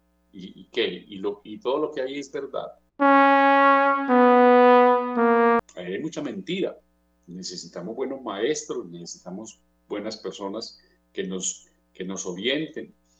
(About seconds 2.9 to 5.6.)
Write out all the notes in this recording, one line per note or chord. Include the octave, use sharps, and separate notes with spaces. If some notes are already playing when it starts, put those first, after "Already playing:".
C#4
B3
A#3